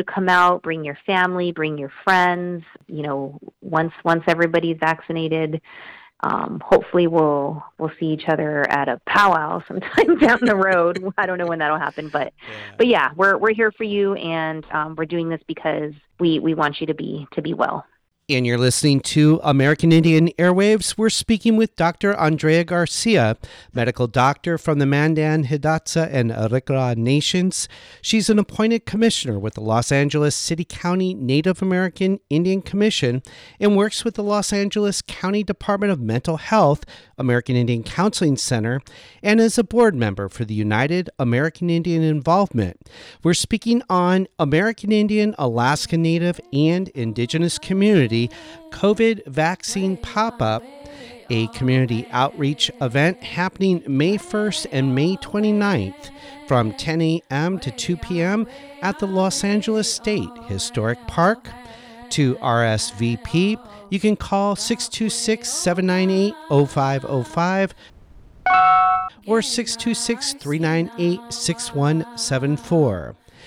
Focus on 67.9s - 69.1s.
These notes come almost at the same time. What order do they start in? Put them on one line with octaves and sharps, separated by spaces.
F#5 C#6 E6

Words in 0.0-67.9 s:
to come out, bring your family, bring your friends. You know, once once everybody's vaccinated, um, hopefully we'll we'll see each other at a powwow sometime down the road. I don't know when that'll happen, but yeah. but yeah, we're we're here for you, and um, we're doing this because we we want you to be to be well. And you're listening to American Indian Airwaves. We're speaking with Dr. Andrea Garcia, medical doctor from the Mandan, Hidatsa, and Arikara nations. She's an appointed commissioner with the Los Angeles City County Native American Indian Commission and works with the Los Angeles County Department of Mental Health, American Indian Counseling Center, and is a board member for the United American Indian Involvement. We're speaking on American Indian, Alaska Native, and Indigenous COVID vaccine pop up, a community outreach event happening May 1st and May 29th from 10 a.m. to 2 p.m. at the Los Angeles State Historic Park. To RSVP, you can call 626 798 0505